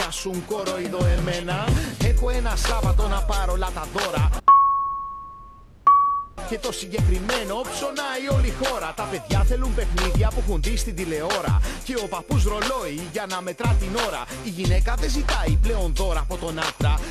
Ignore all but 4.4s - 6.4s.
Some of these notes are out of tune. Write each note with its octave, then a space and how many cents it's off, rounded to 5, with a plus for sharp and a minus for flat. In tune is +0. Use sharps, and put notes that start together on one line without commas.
C#6 -5
C#6 +35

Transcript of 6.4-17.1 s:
Και το συγκεκριμένο ψωνάει όλη η χώρα. Τα παιδιά θέλουν παιχνίδια που έχουν δει στην τηλεόρα. Και ο παππούς ρολόι για να μετρά την ώρα. Η γυναίκα δεν ζητάει πλέον δώρα από τον άντρα.